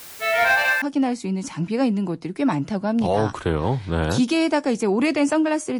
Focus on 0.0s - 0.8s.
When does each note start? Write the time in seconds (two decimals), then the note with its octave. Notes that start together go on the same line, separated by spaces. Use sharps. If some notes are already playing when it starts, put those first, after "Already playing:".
0.21 A4 E5
0.33 A#4 F5
0.44 C5 G5
0.56 D5 A5
0.63 C5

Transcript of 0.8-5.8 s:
확인할 수 있는 장비가 있는 곳들이 꽤 많다고 합니다. 어, 그래요? 네. 기계에다가 이제 오래된 선글라스를